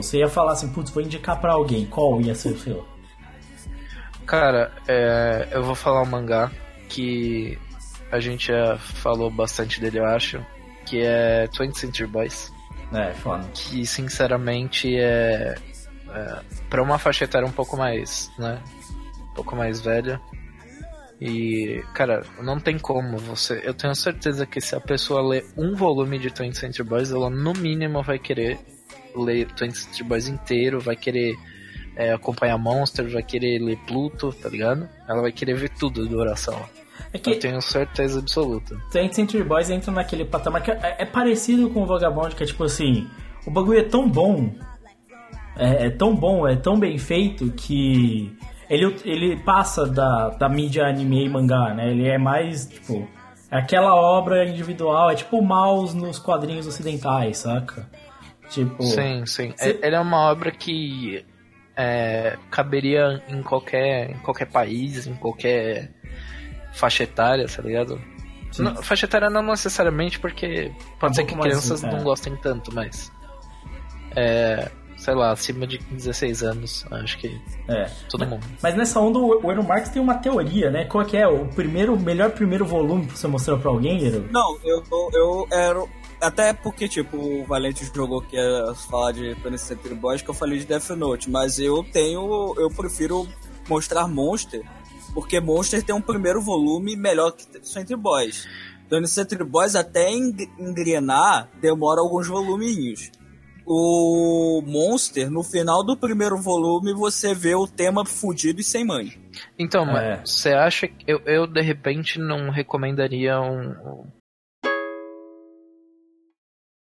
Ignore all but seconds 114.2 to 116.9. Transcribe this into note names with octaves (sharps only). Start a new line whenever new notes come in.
E4 G#4 C#5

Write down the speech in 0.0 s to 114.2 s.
Você ia falar assim, putz, vou indicar pra alguém. Qual ia ser o seu? Cara, é, eu vou falar um mangá que a gente já falou bastante dele, eu acho, que é 20th Century Boys. É, foda. Que sinceramente é, é para uma faixa etária um pouco mais, né, um pouco mais velha. E, cara, não tem como você. Eu tenho certeza que se a pessoa ler um volume de 20th Century Boys, ela no mínimo vai querer ler 20th Century Boys inteiro, vai querer é, acompanhar Monster, vai querer ler Pluto, tá ligado? Ela vai querer ver tudo do Urasawa. É Eu que tenho certeza absoluta. 20th Century Boys entra naquele patamar que é, é parecido com o Vagabond, que é tipo assim, o bagulho é tão bom, é, é tão bom, é tão bem feito que ele, ele passa da, da mídia anime e mangá, né? Ele é mais, tipo, é aquela obra individual, é tipo o mouse nos quadrinhos ocidentais, saca? Tipo, Sim, sim. Cê- É- Ele é uma obra que é, caberia em qualquer, em qualquer país, em qualquer faixa etária, tá ligado? Não, faixa etária não necessariamente, porque pode Um ser que crianças é. não gostem tanto, mas. É, sei lá, acima de 16 anos, acho que é. todo mundo. Mas nessa onda, o o Eno Marx tem uma teoria, né? Qual que é? O primeiro, o melhor primeiro volume que você mostrou pra alguém, Ero? Não, eu, eu era. Até porque, tipo, o Valente jogou que ia falar de 20th Century Boys, que eu falei de Death Note, mas eu tenho. Eu prefiro mostrar Monster, porque Monster tem um primeiro volume melhor que Century Boys. 20th Century Boys, até eng- engrenar, demora alguns voluminhos. O Monster, no final do primeiro volume, você vê o tema fudido e sem mãe. Então, É. mas você acha que eu, eu de repente não recomendaria um,